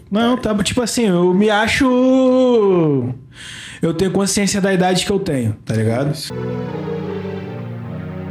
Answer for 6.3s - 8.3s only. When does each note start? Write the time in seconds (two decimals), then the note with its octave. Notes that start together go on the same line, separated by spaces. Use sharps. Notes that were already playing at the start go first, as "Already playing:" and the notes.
Already playing: E2 B2 F#3 A4 B4
6.58 G2 D#3 F#3 G#4 A#4
6.98 G2 D3 F#3 G4 A4
7.37 A#2 F3
7.77 F#2 D#3 F#3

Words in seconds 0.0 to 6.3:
Não, tá, tipo assim, eu me acho. Eu tenho consciência da idade que eu tenho, tá ligado?